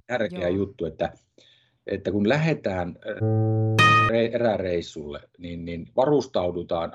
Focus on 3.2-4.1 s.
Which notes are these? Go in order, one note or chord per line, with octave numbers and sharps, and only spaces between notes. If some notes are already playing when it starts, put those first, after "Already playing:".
Already playing: A2
D#5